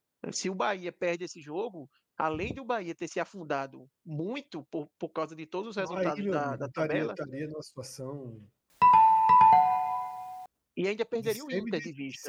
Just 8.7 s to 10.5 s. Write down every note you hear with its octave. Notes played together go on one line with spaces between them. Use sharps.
B5
A5
B5
A5
F#5